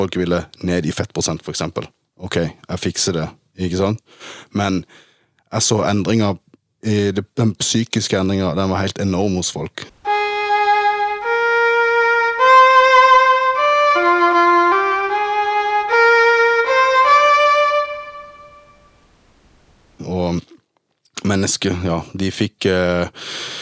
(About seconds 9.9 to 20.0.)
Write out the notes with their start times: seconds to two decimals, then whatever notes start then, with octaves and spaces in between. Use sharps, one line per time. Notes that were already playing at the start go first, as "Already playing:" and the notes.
10.07 G#4
11.24 A#4
12.40 C5
13.57 D5
13.95 F4
14.34 F4
14.72 G4
15.12 G#4
15.90 A#4
16.66 C5
17.06 D5